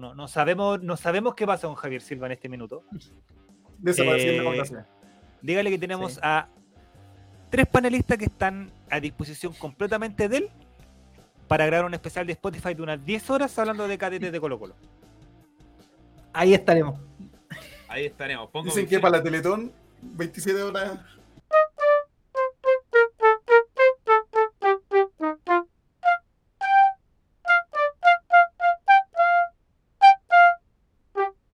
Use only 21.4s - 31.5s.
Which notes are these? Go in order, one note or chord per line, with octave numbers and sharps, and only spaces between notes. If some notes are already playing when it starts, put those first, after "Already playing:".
D#5
D5
C5
C5
A#4
A4
A#4
C5
A4
A4
G4
G4
D#4
F4
F5
G5
F5
D5
F5
F5
F5
G5
F5
G5
F5
G4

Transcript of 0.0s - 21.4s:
No, no sabemos, no sabemos qué pasa con Javier Silva en este minuto. Desapareciendo Eh. Dígale que tenemos Sí. a tres panelistas que están a disposición completamente de él para grabar un especial de Spotify de unas 10 horas hablando de cadetes de Colo Colo. ahí estaremos. Ahí estaremos. Pongo Dicen que para la Teletón, 27 horas.